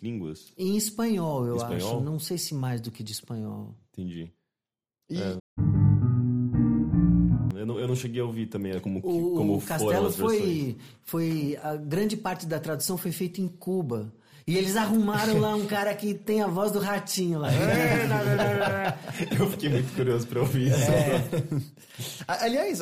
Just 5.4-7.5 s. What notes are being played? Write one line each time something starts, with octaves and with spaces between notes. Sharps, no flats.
G1 E2 G#2 D3
G#1 G#2 D3 G3
B2
B1 D#3 A#3 D4
D#1 A#1 F3 D4
A#2 D#3 B3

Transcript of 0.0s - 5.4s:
línguas? Em espanhol, eu espanhol? acho. Não sei se mais do que de espanhol. Entendi. É,